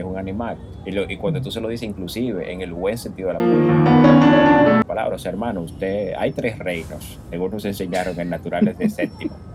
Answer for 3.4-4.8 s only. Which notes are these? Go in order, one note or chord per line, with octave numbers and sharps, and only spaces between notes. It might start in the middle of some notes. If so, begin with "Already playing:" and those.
Already playing: F3 A#3
D#3
D#2
D#2 B3
D#3 C#4
F2 D4
C#4
D3
D4
B2
A3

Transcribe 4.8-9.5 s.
palabra. O sea, hermano, usted, hay tres reinos, según nos enseñaron en Naturales de Séptimo.